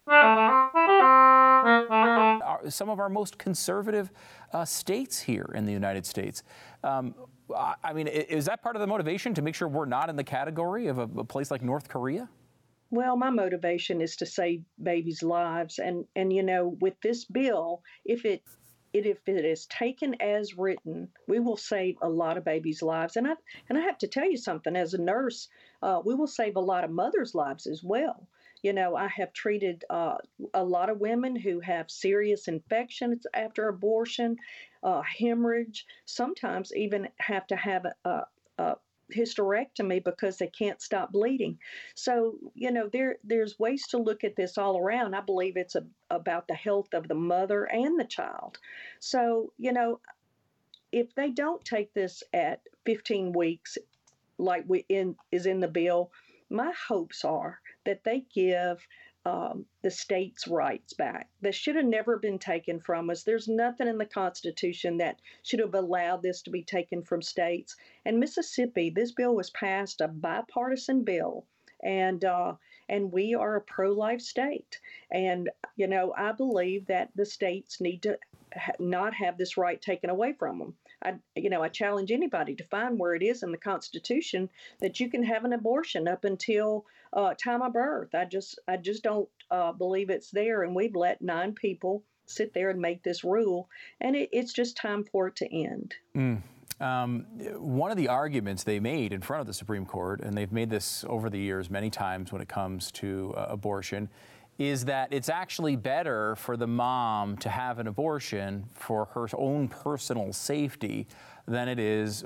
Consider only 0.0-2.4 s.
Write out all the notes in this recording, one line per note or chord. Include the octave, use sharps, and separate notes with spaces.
D4
A3
A3
C4
E4
G4
C4
A#3
A3
A#3
A3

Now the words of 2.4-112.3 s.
our, some of our most conservative uh, states here in the United States. Um, I mean, is that part of the motivation to make sure we're not in the category of a, a place like North Korea? Well, my motivation is to save babies' lives, and and you know, with this bill, if it it, if it is taken as written, we will save a lot of babies' lives. And I and I have to tell you something. As a nurse, uh, we will save a lot of mothers' lives as well. You know, I have treated uh, a lot of women who have serious infections after abortion, uh, hemorrhage. Sometimes even have to have a, a hysterectomy because they can't stop bleeding. So, you know, there there's ways to look at this all around. I believe it's a, about the health of the mother and the child. So, you know, if they don't take this at 15 weeks like we in is in the bill, my hopes are that they give um, the states' rights back. That should have never been taken from us. There's nothing in the Constitution that should have allowed this to be taken from states. And Mississippi, this bill was passed, a bipartisan bill, and uh, and we are a pro-life state. And you know, I believe that the states need to ha- not have this right taken away from them. I, you know, I challenge anybody to find where it is in the Constitution that you can have an abortion up until uh, time of birth. I just, I just don't uh, believe it's there, and we've let nine people sit there and make this rule, and it, it's just time for it to end. Mm. Um, one of the arguments they made in front of the Supreme Court, and they've made this over the years many times when it comes to uh, abortion, is that it's actually better for the mom to have an abortion for her own personal safety than it is